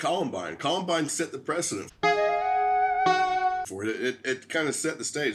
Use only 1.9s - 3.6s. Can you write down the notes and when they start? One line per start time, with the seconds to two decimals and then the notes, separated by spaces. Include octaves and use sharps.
2.03 G#4 F5
2.16 D#5
2.29 F5
2.42 F#5
3.06 F#4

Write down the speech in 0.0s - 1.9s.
Columbine. Columbine set the precedent